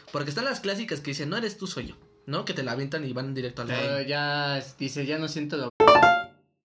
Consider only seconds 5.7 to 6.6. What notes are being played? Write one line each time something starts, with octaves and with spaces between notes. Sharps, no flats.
A4
D5
A5
F5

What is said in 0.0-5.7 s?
Porque están las clásicas que dicen, no eres tú, soy yo, ¿no? Que te la avientan y van directo al Pero ya dice, ya no siento lo